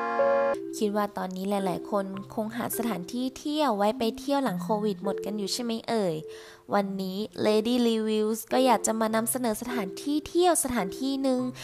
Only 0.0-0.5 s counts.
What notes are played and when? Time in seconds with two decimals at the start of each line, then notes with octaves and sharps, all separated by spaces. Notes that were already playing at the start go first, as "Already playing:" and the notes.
Already playing: A#3 C#4 F4
0.19 C#5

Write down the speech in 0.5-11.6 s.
คิดว่าตอนนี้หลายๆ คนคงหาสถานที่เที่ยวไว้ไปเที่ยวหลังโควิดหมดกันอยู่ใช่ไหมเอ่ย วันนี้ Lady Reviews ก็อยากจะมานำเสนอสถานที่เที่ยวสถานที่หนึ่ง